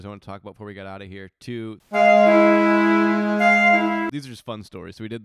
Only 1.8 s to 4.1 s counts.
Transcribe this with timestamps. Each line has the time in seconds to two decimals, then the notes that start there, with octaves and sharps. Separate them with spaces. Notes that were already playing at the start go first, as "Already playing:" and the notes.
1.94 G#3 F5
2.25 E4
3.39 F5
3.72 E4